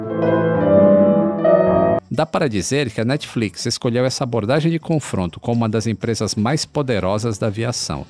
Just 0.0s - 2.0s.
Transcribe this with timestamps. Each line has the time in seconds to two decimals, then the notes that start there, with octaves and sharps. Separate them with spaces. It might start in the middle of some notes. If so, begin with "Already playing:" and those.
Already playing: A2
0.10 E3 C5
0.22 B4
0.26 C5
0.32 E3
0.44 C5
0.55 G2
0.60 D5
0.77 G#3
1.00 E3
1.22 E3
1.38 D5
1.44 F#3 D#5
1.66 A1